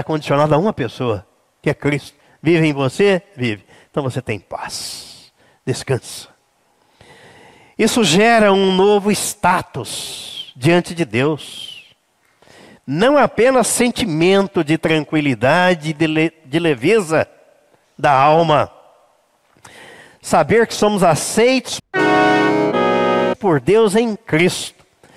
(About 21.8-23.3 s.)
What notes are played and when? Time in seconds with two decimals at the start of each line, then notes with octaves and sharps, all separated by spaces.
21.95 C#3 E3 G#3 D#4 F#4
22.71 A#2 F#3 B3 D#4 G#4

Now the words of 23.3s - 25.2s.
por Deus em Cristo,